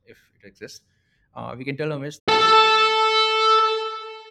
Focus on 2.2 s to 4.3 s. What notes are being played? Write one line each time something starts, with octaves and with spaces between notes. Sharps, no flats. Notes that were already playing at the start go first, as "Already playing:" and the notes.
A4 A5